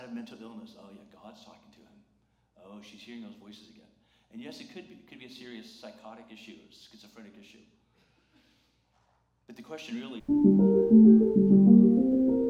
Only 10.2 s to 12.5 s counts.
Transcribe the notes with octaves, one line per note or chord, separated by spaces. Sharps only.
D4
G3
A#4
G4
A3
G4
A4
G3
G3
A#3
G4
C4
C4
A#4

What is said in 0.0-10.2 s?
of mental illness. Oh, yeah, God's talking to him. Oh, she's hearing those voices again. And yes, it could be. It could be a serious psychotic issue, a schizophrenic issue. But the question really